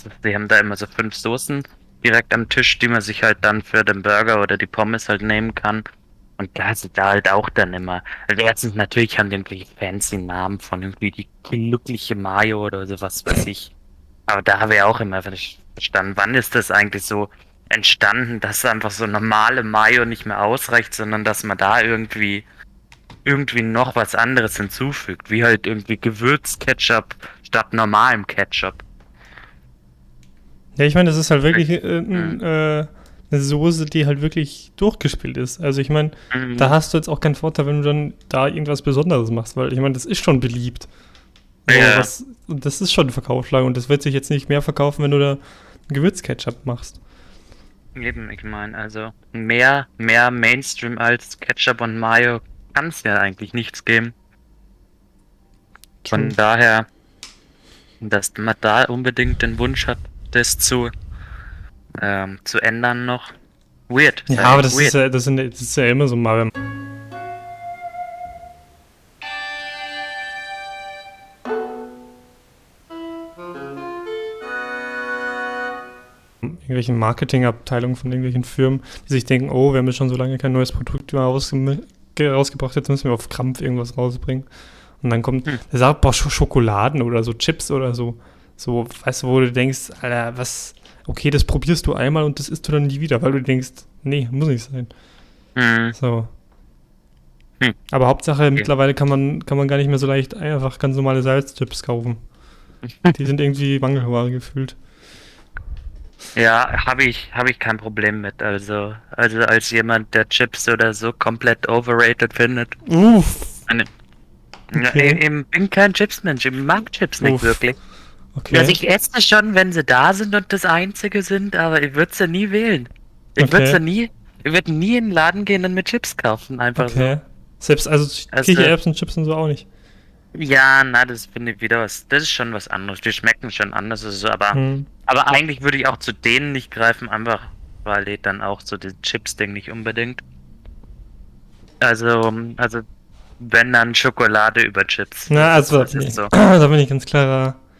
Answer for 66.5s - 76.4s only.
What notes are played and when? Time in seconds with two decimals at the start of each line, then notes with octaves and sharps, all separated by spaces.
66.55 A2 A3 C#4 C#5
67.12 F#4 F5
68.25 D2
69.23 D5 G5 A5
71.45 B3 F#4 A4
72.90 E4
73.37 F3
73.54 C#3
73.76 F4
74.06 A4
74.41 B3 C#4 F#4 D#5 F#5 F#6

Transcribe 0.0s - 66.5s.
die haben da immer so fünf Soßen direkt am Tisch, die man sich halt dann für den Burger oder die Pommes halt nehmen kann. Und da sind da halt auch dann immer. Also erstens natürlich haben die irgendwelche fancy Namen von irgendwie die glückliche Mayo oder so was weiß ich. Aber da habe ich auch immer verstanden, wann ist das eigentlich so entstanden, dass einfach so normale Mayo nicht mehr ausreicht, sondern dass man da irgendwie irgendwie noch was anderes hinzufügt, wie halt irgendwie Gewürzketchup statt normalem Ketchup. Ja, ich meine, das ist halt wirklich äh, Mhm. äh, eine Soße, die halt wirklich durchgespielt ist. Also ich meine, Mhm. da hast du jetzt auch keinen Vorteil, wenn du dann da irgendwas Besonderes machst, weil ich meine, das ist schon beliebt. So, Ja. was, und das ist schon ein Verkaufsschlag und das wird sich jetzt nicht mehr verkaufen, wenn du da Gewürzketchup machst. Eben, ich meine, also mehr, mehr Mainstream als Ketchup und Mayo kann es ja eigentlich nichts geben. Von True. daher, dass man da unbedingt den Wunsch hat, das zu, ähm, zu ändern noch. Weird. Ja, Sag aber das ist ja, das, sind, das ist ja immer so mal bei